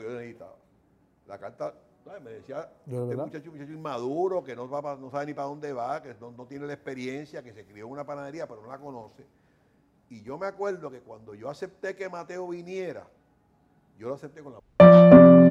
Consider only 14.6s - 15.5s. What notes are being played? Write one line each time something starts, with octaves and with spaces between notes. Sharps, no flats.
F3 D5
C3 D5